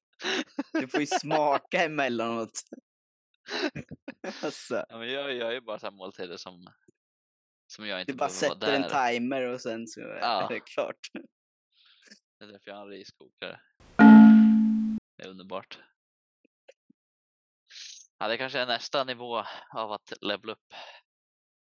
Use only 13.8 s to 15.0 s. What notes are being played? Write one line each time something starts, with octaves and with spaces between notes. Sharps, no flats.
A3 C#4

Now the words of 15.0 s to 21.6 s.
Det är underbart. Ja, det kanske är nästa nivå av att levela upp.